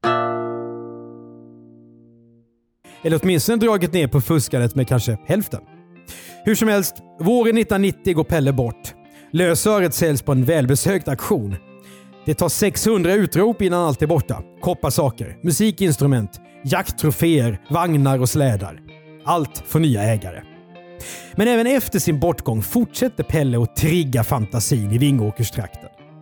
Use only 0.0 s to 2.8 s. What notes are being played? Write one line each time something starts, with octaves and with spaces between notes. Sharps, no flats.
A#2 D4 E5